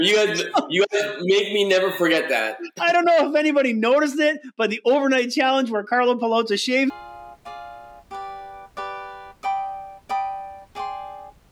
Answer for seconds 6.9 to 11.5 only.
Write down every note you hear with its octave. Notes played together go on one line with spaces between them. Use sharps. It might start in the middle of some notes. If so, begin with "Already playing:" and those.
Already playing: F4 G#4 D5 F5
F4 G#4 D5 F5
G4 B4 D5
G4 B4 D5
D5 G5 B5 D#6
D5 G5 B5 D#6
G#4 D5 G5 C6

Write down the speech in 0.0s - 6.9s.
You guys, you guys make me never forget that. I don't know if anybody noticed it, but the overnight challenge where Carlo Paolozza shaves